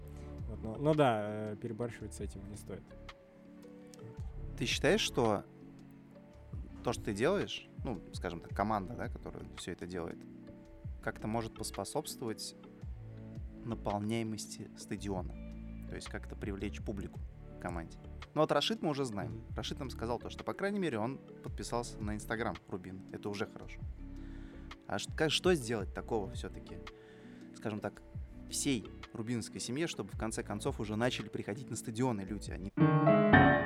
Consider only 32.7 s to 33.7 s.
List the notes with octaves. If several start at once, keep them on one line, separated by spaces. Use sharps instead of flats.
D3 D#3
G#3 E5
A#1 C#3 F#5 G6 A6 A#6
D5